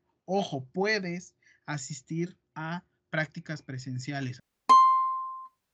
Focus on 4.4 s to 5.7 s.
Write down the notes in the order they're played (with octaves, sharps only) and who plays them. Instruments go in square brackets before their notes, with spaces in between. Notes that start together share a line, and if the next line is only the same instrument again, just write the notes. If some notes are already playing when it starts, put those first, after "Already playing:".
[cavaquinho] C6